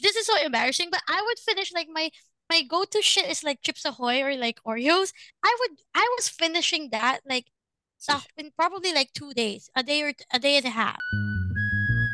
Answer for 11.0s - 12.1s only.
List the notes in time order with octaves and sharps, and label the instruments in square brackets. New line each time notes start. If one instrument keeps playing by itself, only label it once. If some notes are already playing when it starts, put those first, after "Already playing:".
Already playing: [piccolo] F#6
[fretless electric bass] G#2
F#2
A#2
[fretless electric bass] G#2 [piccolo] G#6
[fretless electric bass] G#2
A#1 A#2